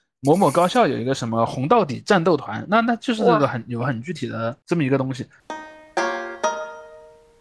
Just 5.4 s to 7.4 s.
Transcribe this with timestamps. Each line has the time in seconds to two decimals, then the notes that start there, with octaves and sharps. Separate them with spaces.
5.50 D#4
5.97 A#3 F4 G4 C#5 G5
6.44 A#4 D#5 A#5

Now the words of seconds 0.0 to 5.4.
某某高校有一个什么红到底战斗团，那那就是这个很有很具体的这么一个东西。